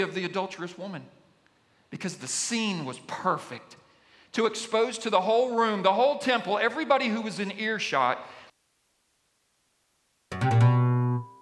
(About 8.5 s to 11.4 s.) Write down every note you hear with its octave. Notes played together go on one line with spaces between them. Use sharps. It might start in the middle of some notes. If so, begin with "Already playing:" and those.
F#2
C3
A#2
B2